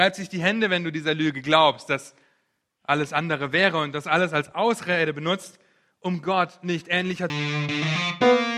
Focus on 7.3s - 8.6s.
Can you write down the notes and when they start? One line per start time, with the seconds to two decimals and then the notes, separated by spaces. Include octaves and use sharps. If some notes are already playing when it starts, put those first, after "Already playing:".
Already playing: D3
7.69 D3
7.82 D#3
7.95 F3
8.21 A#3 B3